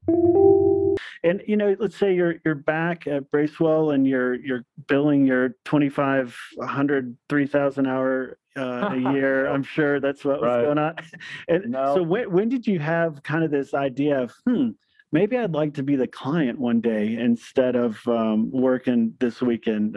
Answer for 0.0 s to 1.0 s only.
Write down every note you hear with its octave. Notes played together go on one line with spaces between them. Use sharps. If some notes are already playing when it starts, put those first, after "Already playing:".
E4
F4
F4
G4